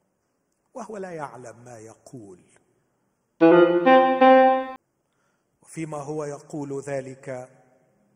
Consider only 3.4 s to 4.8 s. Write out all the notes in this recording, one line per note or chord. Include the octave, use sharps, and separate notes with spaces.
E3
F3
C4
C4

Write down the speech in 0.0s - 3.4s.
وهو لا يعلم ما يقول.